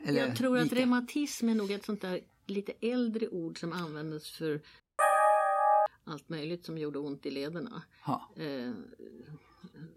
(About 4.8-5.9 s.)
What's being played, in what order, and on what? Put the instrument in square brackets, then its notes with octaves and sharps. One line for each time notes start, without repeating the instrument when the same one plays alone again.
[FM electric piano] D5 D#5 G5 G#5